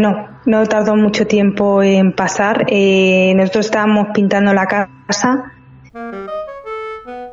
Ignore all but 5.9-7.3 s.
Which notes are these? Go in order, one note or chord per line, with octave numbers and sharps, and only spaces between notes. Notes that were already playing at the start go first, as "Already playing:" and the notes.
A#3
G3
D#5
C#5
A4
B3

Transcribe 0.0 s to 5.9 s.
no, no tardó mucho tiempo en pasar. Eh, nosotros estábamos pintando la casa